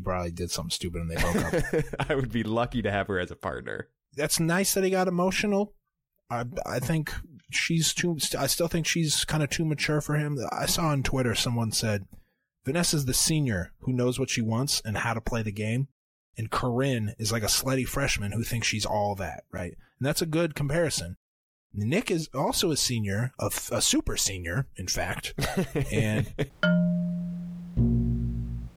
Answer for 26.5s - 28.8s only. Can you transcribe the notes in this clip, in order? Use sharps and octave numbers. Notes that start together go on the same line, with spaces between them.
F3
A#1 B2 A#3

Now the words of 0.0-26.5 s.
probably did something stupid and they broke up. I would be lucky to have her as a partner. That's nice that he got emotional. I I think she's too. I still think she's kind of too mature for him. I saw on Twitter someone said Vanessa's the senior who knows what she wants and how to play the game, and Corinne is like a slutty freshman who thinks she's all that, right? And that's a good comparison. Nick is also a senior, a, f- a super senior, in fact, and